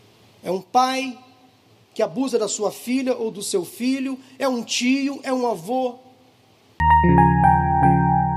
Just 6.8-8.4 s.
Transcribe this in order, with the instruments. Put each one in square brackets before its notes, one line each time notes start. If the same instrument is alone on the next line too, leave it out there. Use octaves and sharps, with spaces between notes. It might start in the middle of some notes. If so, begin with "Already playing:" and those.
Already playing: [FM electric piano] D#2 A#5
A#5
C#3 F3
G#5
D#2 G5
C#3 F3 G5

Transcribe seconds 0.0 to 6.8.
é um pai que abusa da sua filha ou do seu filho, é um tio, é um avô.